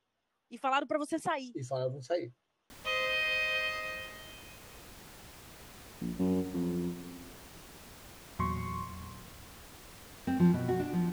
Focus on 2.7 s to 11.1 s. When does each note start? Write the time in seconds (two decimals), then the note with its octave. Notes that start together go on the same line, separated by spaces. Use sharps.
2.85 C5 D#5
6.01 A#1
6.19 F#2
6.54 F2
8.39 E2 A#2 F#3 C6 C#6
10.27 C4
10.40 F3
10.53 B2
10.69 F#4
10.80 D4
10.93 F3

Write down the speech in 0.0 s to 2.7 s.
E falaram pra você sair. E falaram sair.